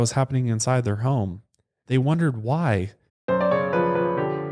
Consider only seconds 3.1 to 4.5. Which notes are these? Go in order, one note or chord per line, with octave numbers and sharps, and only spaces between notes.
F#2 C5
D5
C#3 C#5
F3 B4
F3 B4
D3 G4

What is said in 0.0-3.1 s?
was happening inside their home, they wondered why